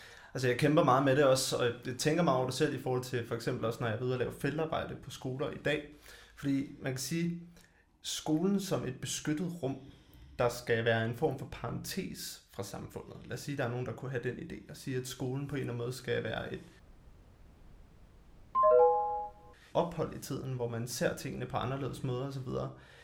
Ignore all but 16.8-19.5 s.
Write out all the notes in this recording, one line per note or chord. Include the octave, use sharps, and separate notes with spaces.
C6
D#5
B4
G#5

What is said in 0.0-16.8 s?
Altså jeg kæmper meget med det også, og jeg tænker meget over det selv i forhold til for eksempel også, når jeg er ude og lave feltarbejde på skoler i dag. Fordi man kan sige, skolen som et beskyttet rum, der skal være en form for parentes fra samfundet. Lad os sige, at der er nogen, der kunne have den idé, og sige, at skolen på en eller anden måde skal være et